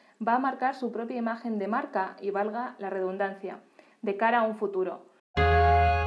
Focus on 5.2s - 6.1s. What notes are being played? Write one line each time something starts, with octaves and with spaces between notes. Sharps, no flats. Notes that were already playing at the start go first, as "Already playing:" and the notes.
E2 G#4 C#5 F5 G#5 F#6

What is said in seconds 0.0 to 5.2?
va a marcar su propia imagen de marca y valga la redundancia, de cara a un futuro,